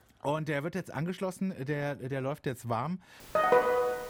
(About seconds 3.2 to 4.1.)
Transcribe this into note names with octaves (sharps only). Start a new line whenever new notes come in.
D#5
F#5
B4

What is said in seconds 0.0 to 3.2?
Und der wird jetzt angeschlossen, der, der läuft jetzt warm,